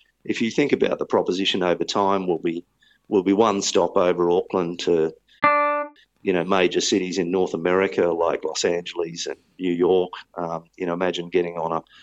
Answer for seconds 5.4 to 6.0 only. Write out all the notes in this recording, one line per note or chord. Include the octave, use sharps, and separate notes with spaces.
D4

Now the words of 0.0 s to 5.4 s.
if you think about the proposition over time, we'll be we'll be one stop over Auckland to